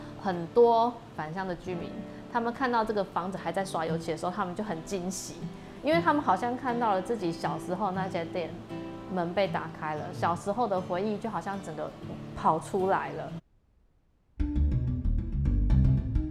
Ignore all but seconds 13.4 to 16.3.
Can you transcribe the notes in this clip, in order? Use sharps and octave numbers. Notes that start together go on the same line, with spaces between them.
D4
D2
B2
E2
D#1
E4
C#2
G1
C2
C3
A1
D#3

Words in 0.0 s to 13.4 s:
很多返乡的居民，他们看到这个房子还在刷油漆的时候，他们就很惊喜，因为他们好像看到了自己小时候那间店。门被打开了，小时候的回忆就好像整个跑出来了。